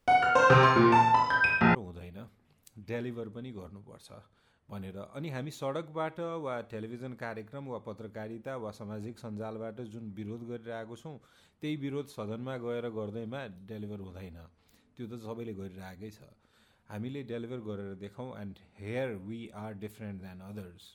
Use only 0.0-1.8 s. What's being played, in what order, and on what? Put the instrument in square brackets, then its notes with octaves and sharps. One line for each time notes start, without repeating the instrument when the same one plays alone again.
[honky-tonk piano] F#5
F6
C5
C3
C6
A#2
A5
B5
G6
D#7
A#1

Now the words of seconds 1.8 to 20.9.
हुँदैन। डेलिभर पनि गर्नुपर्छ भनेर। अनि हामी सडकबाट वा टेलिभिजन कार्यक्रम वा पत्रकारिता वा सामाजिक सञ्जालबाट जुन विरोध गरिरहेको छौँ त्यही विरोध सदनमा गएर गर्दैमा डेलिभर हुँदैन। त्यो त सबैले गरिरहेकै छ। हामीले डेलिभर गरेर देखाउँ and here we are different than others